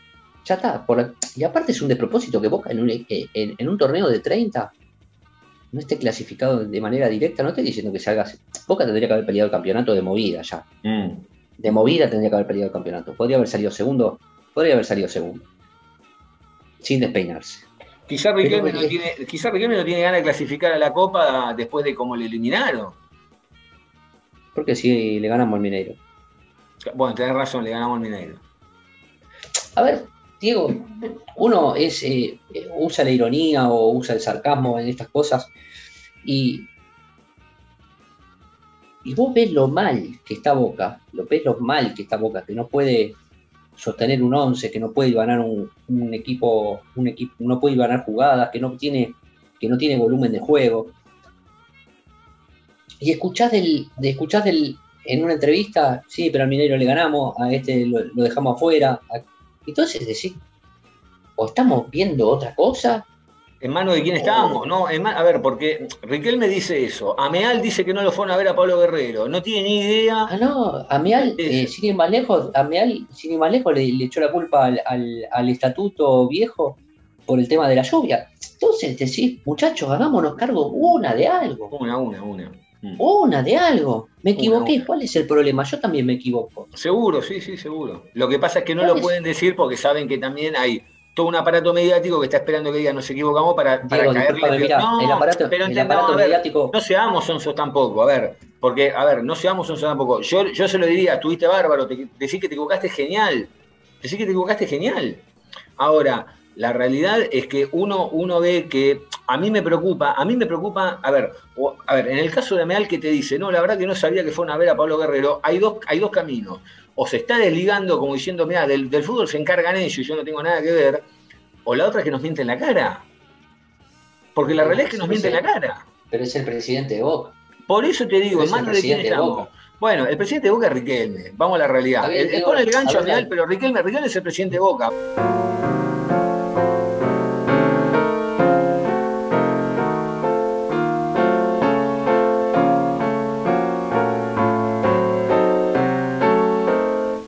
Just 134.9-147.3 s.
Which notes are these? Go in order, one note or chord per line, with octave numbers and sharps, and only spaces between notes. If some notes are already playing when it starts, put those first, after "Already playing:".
Already playing: C4 A#4
A2 F#3 A#3 F4
C3 D#3 F#3 A#3
F3 A3 C#4 F4
A2 F3 C4 F#4 A4
C3 F#3 A3 D#4
C3 D#3 A3 C#4
A3 D#4 A#4
C#3 F3 C4 F4
A3 C4 F#4
C3 F3 A3 D#4 A#4
D#3 A3 D#4 F#4 A#4
A3 C4 F4 A4
D#3 A#3 F4
F#3 A3 C4 F4
C#3 A3 C#4 A4
A3 C4 F4 A4
C#3 F3 A#3 C#4 F4
C#3 A3 C#4
F3 A#3 C#4 F#4
A#2 A3 C#4 F#4 A#4
A2 A3 C#4 F4
A2 F#3 C4
F#3 C4 D#4 A4
C3 F#3 C4 F#4
F#3 A3 C#4 A4
A3 C4 D#4 A#4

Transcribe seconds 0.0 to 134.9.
Ya está. y aparte es un despropósito que Boca en un, eh, en, un torneo de 30 no esté clasificado de manera directa. No estoy diciendo que haga. Boca tendría que haber peleado el campeonato de movida ya. Mm de movida tendría que haber perdido el campeonato. Podría haber salido segundo, podría haber salido segundo. Sin despeinarse. Quizá Riquelme, no tiene, quizá no tiene ganas de clasificar a la Copa después de cómo le eliminaron. Porque si le ganamos al Mineiro. Bueno, tenés razón, le ganamos al Mineiro. A ver, Diego, uno es, eh, usa la ironía o usa el sarcasmo en estas cosas y y vos ves lo mal que está Boca, lo ves lo mal que está Boca, que no puede sostener un 11, que no puede ganar un, equipo, un equipo, no puede ganar jugadas, que no tiene, que no tiene volumen de juego. Y escuchás del, de escuchás en una entrevista, sí, pero al minero le ganamos, a este lo, dejamos afuera. Entonces decís, o estamos viendo otra cosa, ¿En manos de quién estábamos? No, a ver, porque Riquelme dice eso. Ameal dice que no lo fueron a ver a Pablo Guerrero. No tiene ni idea. Ah, no. Ameal, eh, sin ir más lejos, Ameal, sin ir más lejos, le, echó la culpa al, estatuto viejo por el tema de la lluvia. Entonces decís, muchachos, hagámonos cargo una de algo. Una, una, una. Mm. Una de algo. Me equivoqué. ¿Cuál es el problema? Yo también me equivoco. Seguro, sí, sí, seguro. Lo que pasa es que no lo pueden decir porque saben que también hay todo un aparato mediático que está esperando que diga nos equivocamos para, para caerle. no, el aparato, pero mediático. No seamos sonsos tampoco, a ver, porque, a ver, no seamos sonsos tampoco. Yo, yo se lo diría, estuviste bárbaro, te, decir que te equivocaste genial. Decir que te equivocaste genial. Ahora, la realidad es que uno, uno ve que a mí me preocupa, a mí me preocupa, a ver, a ver, en el caso de Meal que te dice, no, la verdad que no sabía que fueron a ver a Pablo Guerrero, hay dos, hay dos caminos o se está desligando como diciendo, mira, del, fútbol se encargan ellos y yo no tengo nada que ver, o la otra es que nos mienten la cara. Porque la realidad es que nos mienten la cara. Pero es el presidente de Boca. Por eso te digo, más de quién estamos. Bueno, el presidente de Boca es Riquelme, vamos a la realidad. el, pone el gancho real, pero Riquelme, Riquelme es el presidente de Boca.